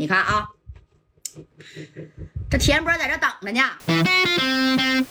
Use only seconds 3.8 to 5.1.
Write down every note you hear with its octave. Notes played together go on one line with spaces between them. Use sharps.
E3
F#4
F4
C4
C4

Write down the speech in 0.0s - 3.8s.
你看啊，这田波在这等着呢，